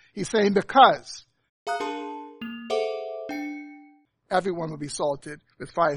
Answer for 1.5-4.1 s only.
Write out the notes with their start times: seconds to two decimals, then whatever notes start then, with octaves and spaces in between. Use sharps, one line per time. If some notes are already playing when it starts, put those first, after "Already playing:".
1.67 G#4 F5 A#5 D#6 F#6
1.80 D4 G#4 A#4 A5 C6
2.41 A#3 F7
2.70 G#4 A4 C5 E5 F#5 D6
3.29 D4 G5 C#7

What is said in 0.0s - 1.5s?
He's saying because